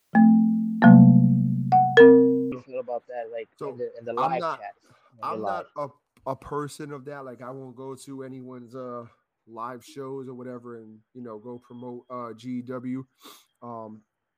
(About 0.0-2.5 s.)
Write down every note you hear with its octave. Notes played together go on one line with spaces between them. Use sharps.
F3 A3 C4
C3 F#3 G3 A3 A#3
F#5
C4 A#4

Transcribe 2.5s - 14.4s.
you so feel about that? Like so in the in the I'm live not- chats. I'm live? not a, a person of that. Like I won't go to anyone's uh live shows or whatever and you know go promote uh GW. Um